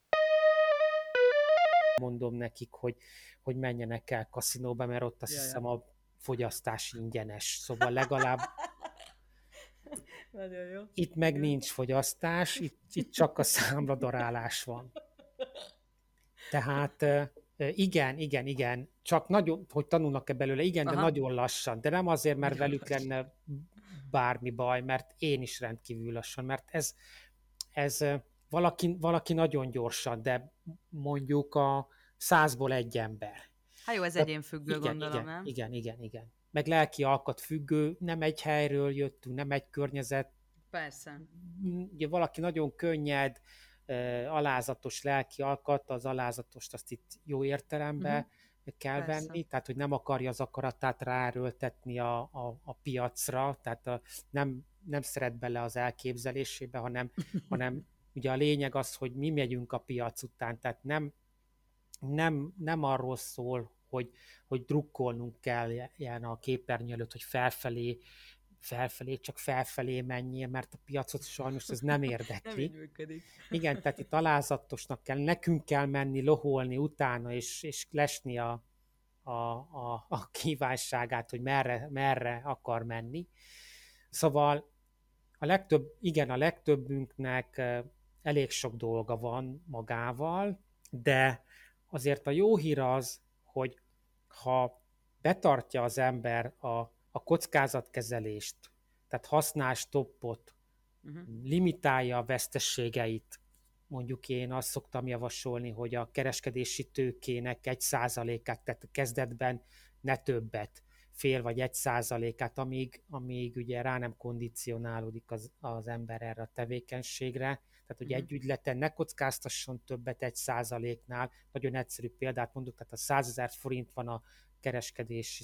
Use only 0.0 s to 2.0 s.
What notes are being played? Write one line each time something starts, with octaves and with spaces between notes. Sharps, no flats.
D#5
D5
D#5
B4
D5
D#5
F5
D#5
F5
D#5